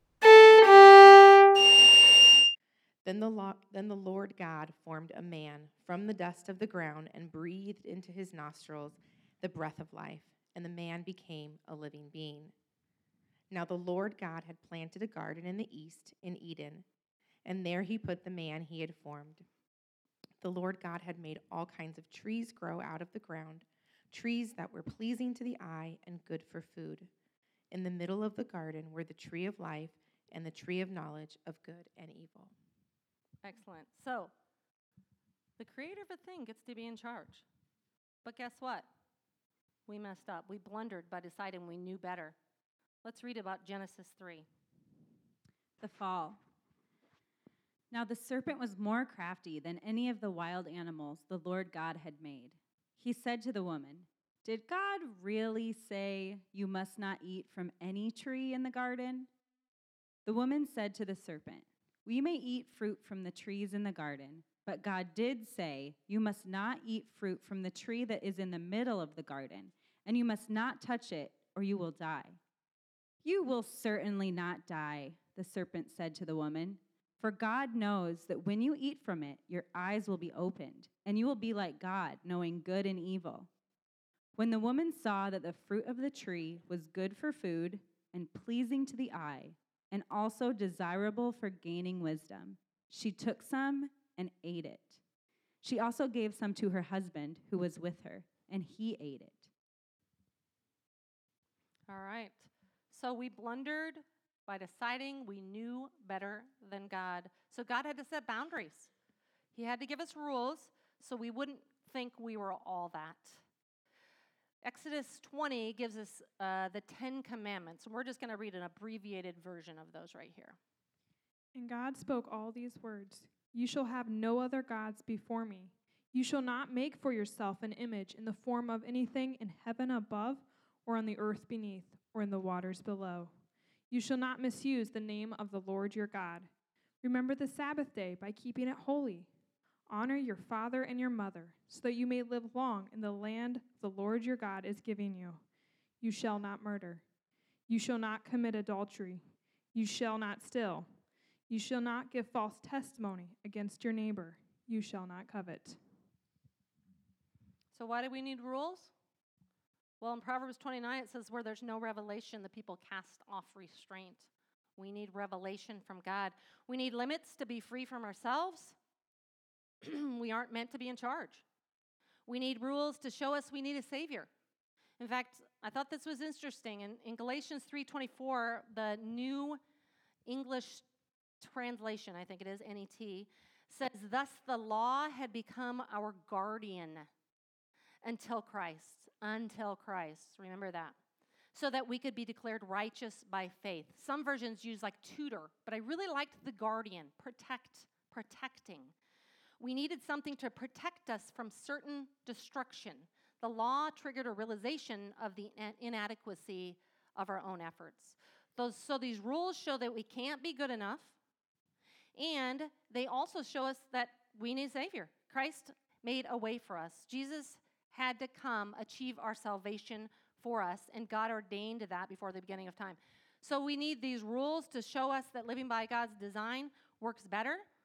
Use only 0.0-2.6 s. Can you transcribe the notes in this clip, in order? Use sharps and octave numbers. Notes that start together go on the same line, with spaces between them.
A4
G4
F7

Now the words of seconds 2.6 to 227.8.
Then the, lo- then the Lord God formed a man from the dust of the ground and breathed into his nostrils the breath of life, and the man became a living being. Now the Lord God had planted a garden in the east, in Eden, and there he put the man he had formed. The Lord God had made all kinds of trees grow out of the ground, trees that were pleasing to the eye and good for food. In the middle of the garden were the tree of life and the tree of knowledge of good and evil. Excellent. So, the creator of a thing gets to be in charge. But guess what? We messed up. We blundered by deciding we knew better. Let's read about Genesis 3. The fall. Now the serpent was more crafty than any of the wild animals the Lord God had made. He said to the woman, Did God really say you must not eat from any tree in the garden? The woman said to the serpent, We may eat fruit from the trees in the garden, but God did say, You must not eat fruit from the tree that is in the middle of the garden, and you must not touch it, or you will die. You will certainly not die, the serpent said to the woman. For God knows that when you eat from it, your eyes will be opened, and you will be like God, knowing good and evil. When the woman saw that the fruit of the tree was good for food and pleasing to the eye, and also desirable for gaining wisdom, she took some and ate it. She also gave some to her husband who was with her, and he ate it. All right. So we blundered by deciding we knew better than God. So God had to set boundaries. He had to give us rules so we wouldn't think we were all that. Exodus 20 gives us uh, the Ten Commandments, and we're just going to read an abbreviated version of those right here. And God spoke all these words You shall have no other gods before me. You shall not make for yourself an image in the form of anything in heaven above, or on the earth beneath, or in the waters below. You shall not misuse the name of the Lord your God. Remember the Sabbath day by keeping it holy. Honor your father and your mother, so that you may live long in the land the Lord your God is giving you. You shall not murder. You shall not commit adultery. You shall not steal. You shall not give false testimony against your neighbor. You shall not covet. So, why do we need rules? Well, in Proverbs 29, it says, Where there's no revelation, the people cast off restraint. We need revelation from God. We need limits to be free from ourselves. we aren't meant to be in charge. We need rules to show us we need a savior. In fact, I thought this was interesting. In, in Galatians 3:24, the new English translation, I think it is NET, says, Thus the law had become our guardian until Christ, until Christ. Remember that. So that we could be declared righteous by faith. Some versions use like tutor, but I really liked the guardian, protect, protecting. We needed something to protect us from certain destruction. The law triggered a realization of the inadequacy of our own efforts. Those, so these rules show that we can't be good enough, and they also show us that we need a Savior. Christ made a way for us. Jesus had to come achieve our salvation for us, and God ordained that before the beginning of time. So we need these rules to show us that living by God's design works better